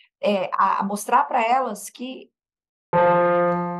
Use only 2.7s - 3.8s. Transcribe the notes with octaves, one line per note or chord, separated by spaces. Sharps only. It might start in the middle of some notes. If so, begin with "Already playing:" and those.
F3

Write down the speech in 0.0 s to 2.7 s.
é, a, mostrar para elas que